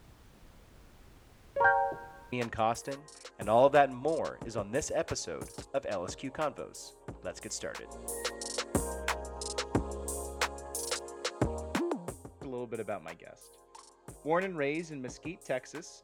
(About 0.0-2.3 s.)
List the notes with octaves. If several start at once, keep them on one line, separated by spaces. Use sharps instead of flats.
A#4 C#5 G5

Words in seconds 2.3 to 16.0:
Ian Costin, and all of that and more is on this episode of LSQ Convos. Let's get started. A little bit about my guest. Born and raised in Mesquite, Texas,